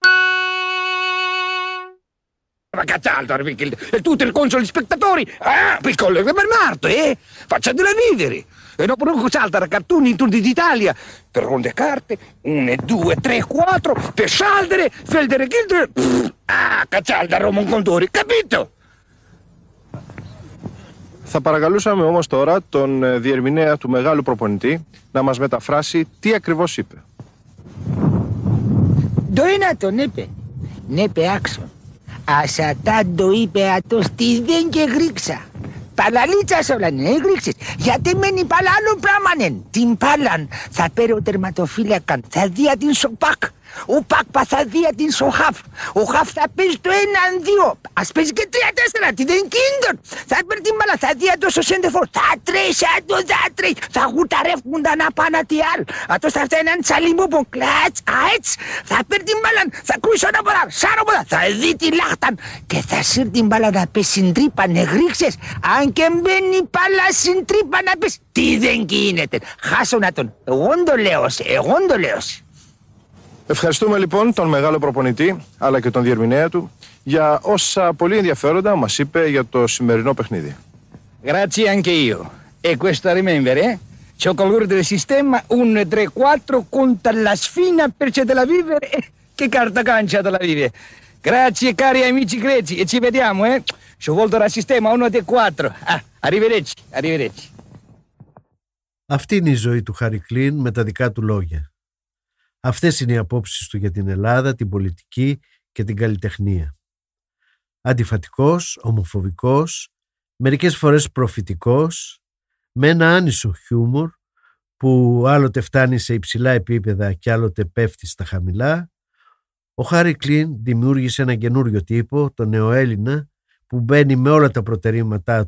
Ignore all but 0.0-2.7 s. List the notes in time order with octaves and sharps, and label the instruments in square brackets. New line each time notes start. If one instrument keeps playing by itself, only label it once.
[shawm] F#4 [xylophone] F#6